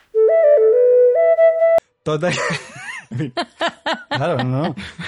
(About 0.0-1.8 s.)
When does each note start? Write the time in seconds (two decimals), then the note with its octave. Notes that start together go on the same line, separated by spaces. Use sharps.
0.15 A4
0.28 E5
0.43 D5
0.57 A4
0.72 B4
1.15 E5
1.37 E5
1.59 E5